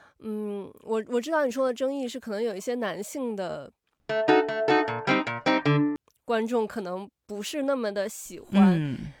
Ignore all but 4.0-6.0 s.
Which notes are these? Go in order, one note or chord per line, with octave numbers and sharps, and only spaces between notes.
A3
D#4 F#4 A4
A3
D#4 F#4 A4
A#2
G3 C4 D#4
A#2
G3 C4 D#4
D3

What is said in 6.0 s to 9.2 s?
观众可能不是那么的喜欢，